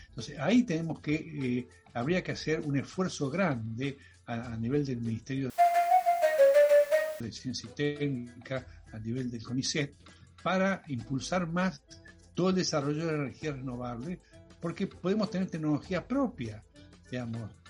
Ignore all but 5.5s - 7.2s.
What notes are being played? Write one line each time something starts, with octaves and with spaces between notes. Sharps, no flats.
F5
F5
F#5
F5
D#5
C#5
D5
D5
D#5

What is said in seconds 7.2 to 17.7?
de Ciencia y Técnica, a nivel del CONICET, para impulsar más todo el desarrollo de la energía renovable, porque podemos tener tecnología propia, digamos,